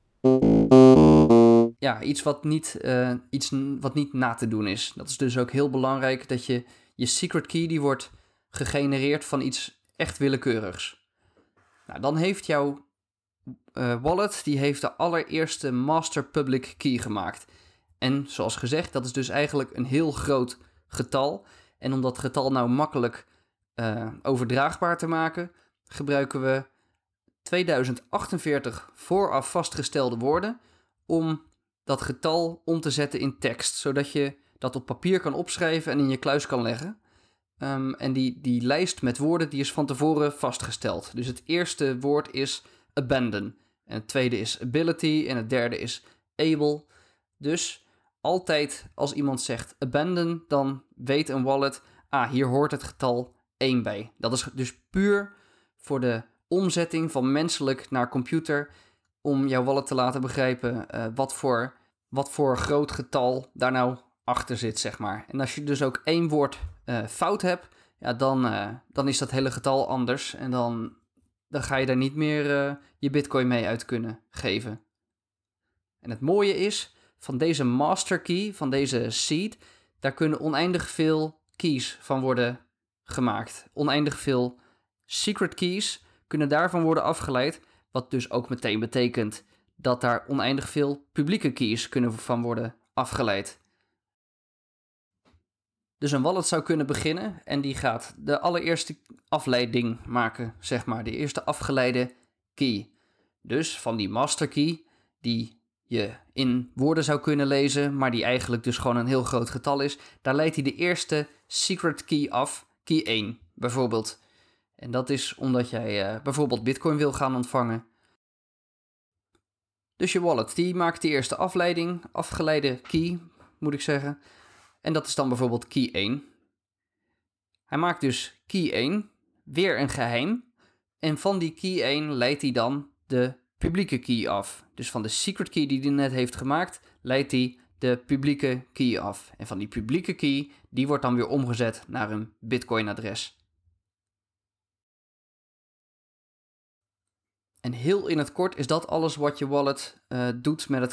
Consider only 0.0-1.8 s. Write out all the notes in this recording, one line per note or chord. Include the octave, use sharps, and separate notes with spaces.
C3
A1
C3
D#2
A#2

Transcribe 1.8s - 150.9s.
Ja, iets wat, niet, iets wat niet na te doen is. Dat is dus ook heel belangrijk dat je je secret key die wordt gegenereerd van iets echt willekeurigs. Nou, dan heeft jouw wallet die heeft de allereerste master public key gemaakt. En zoals gezegd, dat is dus eigenlijk een heel groot getal. En om dat getal nou makkelijk uh, overdraagbaar te maken, gebruiken we 2048 vooraf vastgestelde woorden om dat getal om te zetten in tekst, zodat je dat op papier kan opschrijven en in je kluis kan leggen. Um, en die, die lijst met woorden die is van tevoren vastgesteld. Dus het eerste woord is abandon. En het tweede is ability en het derde is able. Dus altijd als iemand zegt abandon, dan weet een wallet, ah, hier hoort het getal 1 bij. Dat is dus puur voor de omzetting van menselijk naar computer om jouw wallet te laten begrijpen uh, wat, voor, wat voor groot getal daar nou achter zit, zeg maar. En als je dus ook één woord uh, fout hebt, ja, dan, uh, dan is dat hele getal anders en dan, dan ga je daar niet meer je bitcoin mee uit kunnen geven. En het mooie is, van deze master key, van deze seed, daar kunnen oneindig veel keys van worden gemaakt. Oneindig veel secret keys kunnen daarvan worden afgeleid, wat dus ook meteen betekent dat daar oneindig veel publieke keys kunnen van worden afgeleid. Dus een wallet zou kunnen beginnen en die gaat de allereerste afleiding maken, zeg maar, de eerste afgeleide key. Dus van die master key, die je in woorden zou kunnen lezen, maar die eigenlijk dus gewoon een heel groot getal is, daar leidt hij de eerste secret key af, key 1 bijvoorbeeld. En dat is omdat jij uh, bijvoorbeeld Bitcoin wil gaan ontvangen. Dus je wallet, die maakt de eerste afleiding, afgeleide key, moet ik zeggen. En dat is dan bijvoorbeeld key 1. Hij maakt dus key 1, weer een geheim. En van die key 1 leidt hij dan de publieke key af. Dus van de secret key die hij net heeft gemaakt, leidt hij de publieke key af. En van die publieke key, die wordt dan weer omgezet naar een Bitcoin-adres. En heel in het kort is dat alles wat je wallet uh, doet met het